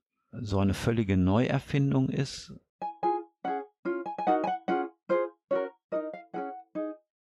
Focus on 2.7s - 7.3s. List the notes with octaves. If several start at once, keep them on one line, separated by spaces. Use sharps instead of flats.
G#5
F4 G#4 G#5
C#4 G#4 F#5
C#4 F4
G#5
G#5
D#4 F#4 A#4 F#5
G#5
F#5
C#4 F4 G#4 F#5
F4 G#4 C5
C#4 F#4 A#4 C#5
D#4 F#4 A#4 D#5
F5
C#4 F4 G#4 F#5
D#4 G#4